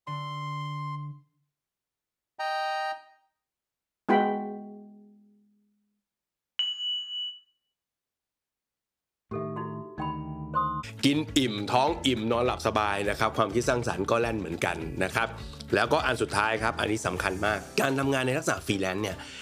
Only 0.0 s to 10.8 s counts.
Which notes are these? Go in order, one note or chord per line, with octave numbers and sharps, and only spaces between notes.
D3 C6
D#5 G5 A#5
G#3 B3 E4 F#4 G5 B5
F#7
A2 D#3 G4 A4 E5
D#4 E4 F#4
D2 D#3 D#4 G5 B5
C5 C6 D#6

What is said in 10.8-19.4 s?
กินอิ่มท้องอิ่มนอนหลับสบายนะครับความคิดสร้างสรรค์ก็แล่นเหมือนกันนะครับแล้วก็อันสุดท้ายครับอันนี้สำคัญมาก การทำงานในลักษณะฟรีแลนซ์เนี่ย